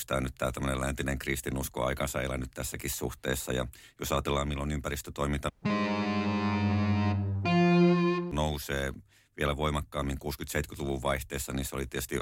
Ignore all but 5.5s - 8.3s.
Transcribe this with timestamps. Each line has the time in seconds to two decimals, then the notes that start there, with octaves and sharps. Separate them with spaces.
5.65 G2 G#3 D#4
7.45 F3 F4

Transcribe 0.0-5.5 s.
tämä nyt tämä tämmöinen läntinen kristinusko aikansa elänyt tässäkin suhteessa. Ja jos ajatellaan, milloin ympäristötoiminta